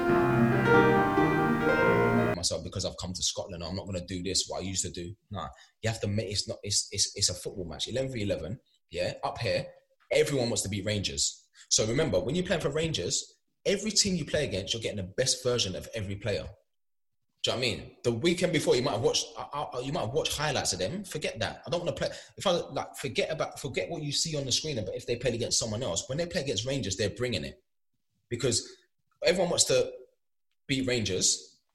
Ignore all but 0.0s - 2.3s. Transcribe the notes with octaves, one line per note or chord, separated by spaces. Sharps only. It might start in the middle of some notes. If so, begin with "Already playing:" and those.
Already playing: A#3 C4 F4
C2
A#2
G3
A#4
D#4 G4
G2
D#3 G4
A#3
D#4 A#4
C5
A#4
A#1
A#2
D#5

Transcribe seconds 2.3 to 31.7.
myself because I've come to Scotland. I'm not gonna do this what I used to do. Nah, you have to make. It's not. It's it's it's a football match. Eleven v eleven. Yeah, up here, everyone wants to beat Rangers. So remember, when you're playing for Rangers, every team you play against, you're getting the best version of every player. Do you know what I mean? The weekend before, you might have watched, uh, uh, you might have watched highlights of them. Forget that. I don't want to play. If I like, forget about, forget what you see on the screen. But if they play against someone else, when they play against Rangers, they're bringing it because everyone wants to beat Rangers.